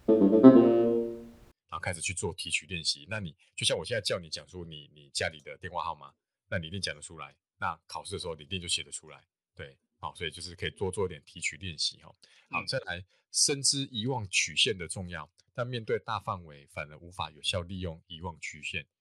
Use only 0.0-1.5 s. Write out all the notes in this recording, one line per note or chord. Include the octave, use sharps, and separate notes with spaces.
A2
G2
A2
C3
A#2